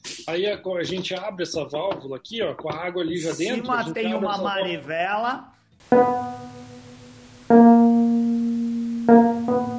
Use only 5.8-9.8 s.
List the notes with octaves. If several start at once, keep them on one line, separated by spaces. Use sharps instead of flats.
B3
A#3
A#3
B3